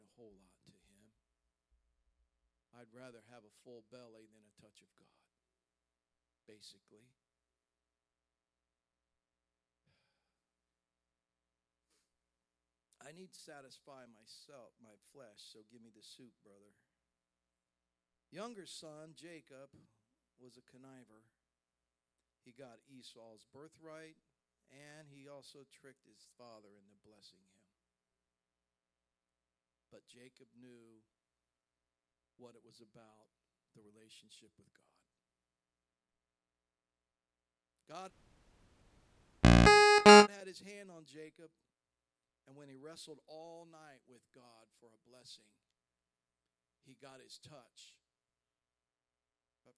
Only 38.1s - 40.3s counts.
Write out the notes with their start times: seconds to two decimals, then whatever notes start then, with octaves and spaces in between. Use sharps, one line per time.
39.44 A#1
39.66 G#4
40.06 G#3 G#4 F6